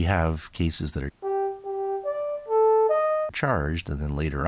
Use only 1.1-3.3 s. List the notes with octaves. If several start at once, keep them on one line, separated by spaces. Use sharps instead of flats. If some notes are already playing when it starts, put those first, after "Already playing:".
G4
G4
D5
A4
D#5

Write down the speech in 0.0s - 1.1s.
have cases that are